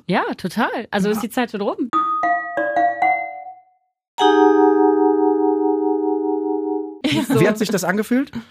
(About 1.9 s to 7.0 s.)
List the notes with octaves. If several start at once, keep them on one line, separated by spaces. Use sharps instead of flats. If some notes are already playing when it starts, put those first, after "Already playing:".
D#6
F5
D5
F5
F#5
D#4 G4 G#4 F#5 G#5 A#5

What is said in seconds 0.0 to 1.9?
Ja, total. Also ist die Zeit schon rum.